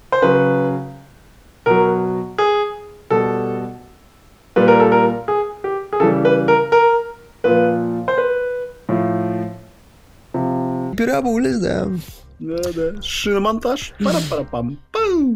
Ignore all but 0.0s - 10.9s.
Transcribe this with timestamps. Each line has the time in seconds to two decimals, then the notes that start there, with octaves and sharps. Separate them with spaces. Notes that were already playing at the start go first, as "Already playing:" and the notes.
0.12 C5
0.22 C#3 F#3 B4
1.66 B2 F#3 A#4
2.38 G#4
3.10 B2 G3 A4
4.56 A#2 G3 B4
4.68 A#4
4.80 A4
4.92 A#4
5.28 G#4
5.64 G4
5.93 G#4
6.00 C#3 E3 G3 A4
6.25 B4
6.48 A#4
6.72 A#4
7.44 A#2 F3 B4
8.08 C5
8.18 B4
8.89 A2 F3
10.34 C3 F3